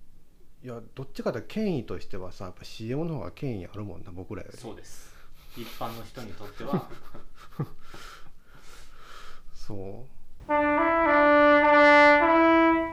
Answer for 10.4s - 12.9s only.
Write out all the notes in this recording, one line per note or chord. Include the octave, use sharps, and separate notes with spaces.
D4
E4
D4
D4
E4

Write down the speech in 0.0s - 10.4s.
いやどっちかというと権威としてはさやっぱ CM の方が権威あるもんな僕らより。そうです。一般の人にとっては。そ